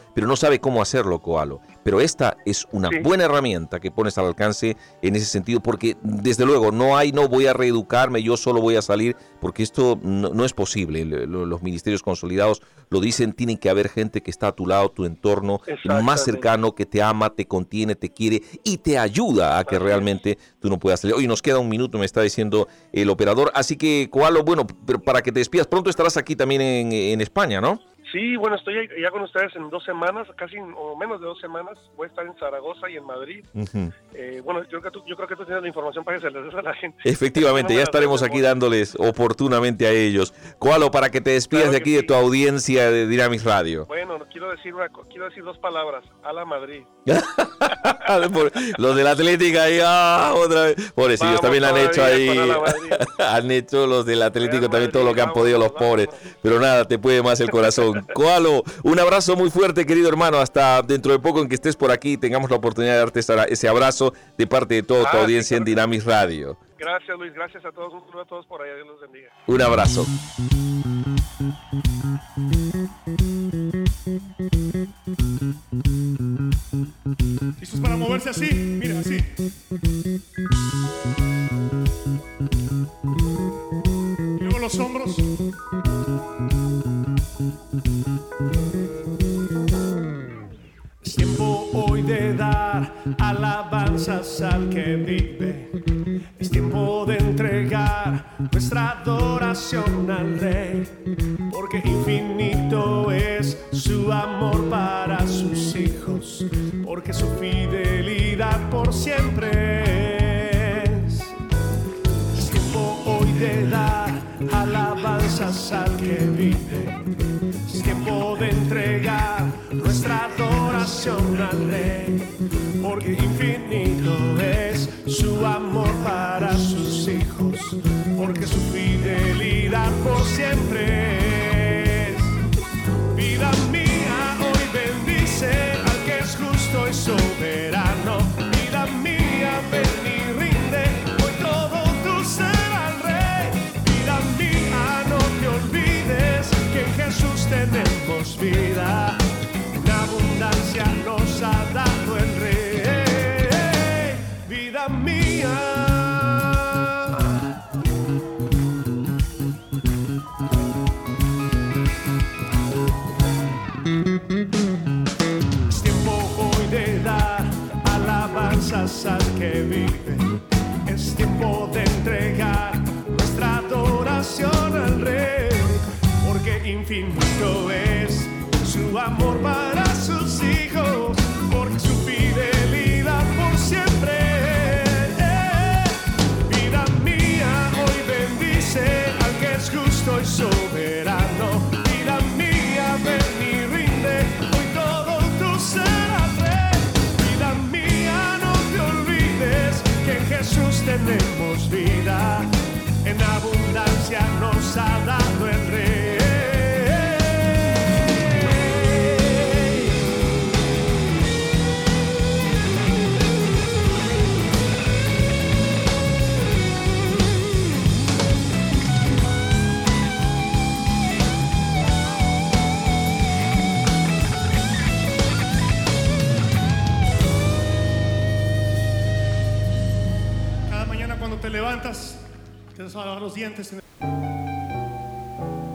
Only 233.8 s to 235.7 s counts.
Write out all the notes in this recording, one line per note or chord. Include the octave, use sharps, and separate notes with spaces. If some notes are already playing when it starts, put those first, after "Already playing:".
G1 F#2 D3 G5
F#5
G5
C#2 B2 G5
E2 C#3 E3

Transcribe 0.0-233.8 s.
pero no sabe cómo hacerlo, Koalo. Pero esta es una buena herramienta que pones al alcance en ese sentido, porque desde luego no hay, no voy a reeducarme, yo solo voy a salir, porque esto no, es posible. Los ministerios consolidados lo dicen, tiene que haber gente que está a tu lado, tu entorno más cercano, que te ama, te contiene, te quiere y te ayuda a que realmente tú no puedas salir. Hoy nos queda un minuto, me está diciendo el operador. Así que, Koalo, bueno, pero para que te despidas, pronto estarás aquí también en, en España, ¿no? Sí, bueno, estoy ya con ustedes en dos semanas, casi o menos de dos semanas. Voy a estar en Zaragoza y en Madrid. eh, bueno, yo creo, que tú, yo creo que tú tienes la información para que se les dé a la gente. Efectivamente, ya estaremos aquí dándoles oportunamente a ellos. Cualo, para que te despidas de aquí de tu audiencia de Dynamics Radio. Bueno, quiero decir, una, quiero decir dos palabras. A la Madrid. los del Atlético ahí, ah, otra vez. Pobrecillos, también han hecho ahí. han hecho los del Atlético también todo lo que han podido los pobres. Pero nada, te puede más el corazón. Coalo, un abrazo muy fuerte, querido hermano. Hasta dentro de poco en que estés por aquí, tengamos la oportunidad de darte ese abrazo de parte de toda tu ah, audiencia en Dynamics Radio. Gracias, Luis. Gracias a todos. Un saludo a todos por allá. Dios los bendiga. Un abrazo. ¿Listos para moverse así? Mira, así. Y luego los hombros. Alabanzas al que vive. Es tiempo de entregar nuestra adoración al Rey, porque infinito es su amor para sus hijos, porque su fidelidad por siempre es. Es tiempo hoy de dar alabanzas al que vive. Tiempo de entregar nuestra adoración al Rey, porque infinito es su amor para sus hijos, porque su fidelidad por siempre es. Vida mía, hoy bendice al que es justo y soberano. Vida mía, ven y rinde, hoy todo tú serás el rey. Vida mía, no te olvides que en Jesús tenemos vida. En abundancia nos ha dado el rey. Vida mía. Infinito es su amor para sus hijos, porque su fidelidad por siempre. Vida mía, hoy bendice al que es justo y soberano. Vida mía, ven y rinde, hoy todo tú serás rey. Vida mía, no te olvides que en Jesús tenemos vida, en abundancia nos ha dado en